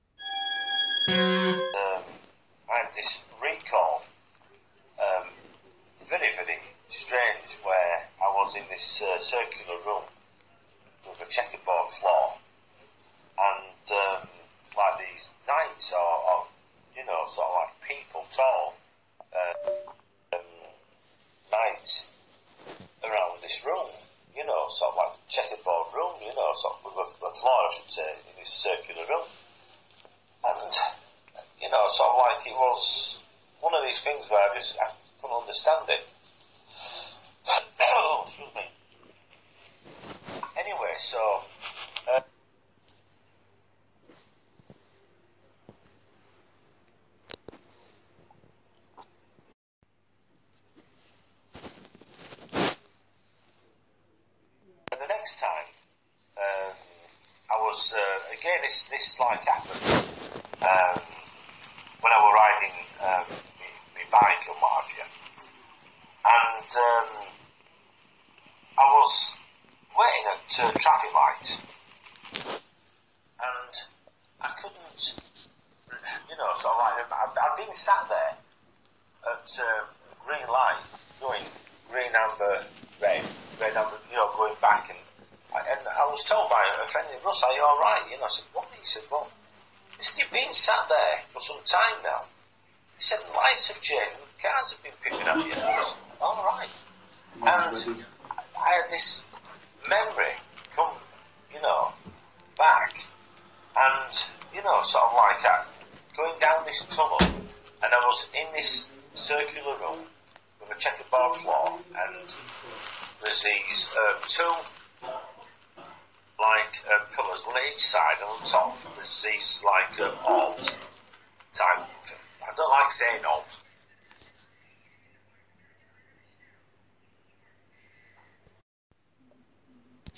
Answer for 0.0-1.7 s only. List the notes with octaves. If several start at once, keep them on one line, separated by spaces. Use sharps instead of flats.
G5 G#6
F#3 F#4 C5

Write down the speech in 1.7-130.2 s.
um, I had this recall, um, very, very strange, where I was in this uh, circular room with a checkerboard floor, and um, like these knights or, or, you know, sort of like people tall um, knights around this room, you know, sort of like checkerboard room, you know, sort of with a, a floor, I should say, in this circular room. And you know, sort of like it was one of these things where I just I couldn't understand it. oh, excuse me. Anyway, so. Uh, and the next time, um, I was uh, again. This this like happened. Um, when I was riding um, my, bike and what have you. And um, I was waiting at a traffic light, and I couldn't, you know, of like I'd, I'd been sat there at um, green light, going green, amber, red, red, amber, you know, going back, and I, and I was told by a friend, of Russ, are you all right? You know, I said, what? He said, well. He said, you've been sat there for some time now. He said, the lights have changed, cars have been picking up you. I all right. And I had this memory come, you know, back, and you know, sort of like that, going down this tunnel, and I was in this circular room with a checkerboard floor, and there's these um, two like um, pillars, one each side, and on top there's these like um, orbs type. I don't like saying orbs.